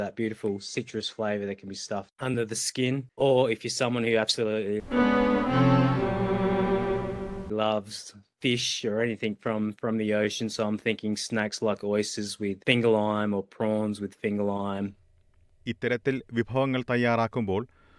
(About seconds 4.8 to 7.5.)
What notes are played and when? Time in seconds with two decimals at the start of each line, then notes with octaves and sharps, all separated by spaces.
4.93 G#3 A3 B3 C#4 D4
5.51 C3 F3 C4 C#4 F4 A4
6.00 B1 A#2 F#3 G3